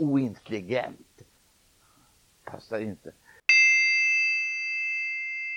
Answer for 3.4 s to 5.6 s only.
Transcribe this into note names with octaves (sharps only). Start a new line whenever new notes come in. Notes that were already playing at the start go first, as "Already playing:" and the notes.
C7 E7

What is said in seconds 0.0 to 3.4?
ointelligent. Passar inte.